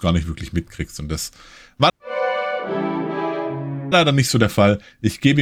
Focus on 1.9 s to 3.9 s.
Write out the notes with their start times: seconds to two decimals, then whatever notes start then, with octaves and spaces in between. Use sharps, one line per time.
2.04 B4 C5 D5 F#5
2.65 C#3 E3 G3 E4 G4 A4
3.07 E4 G4 G#4 D5 D#5
3.47 C#3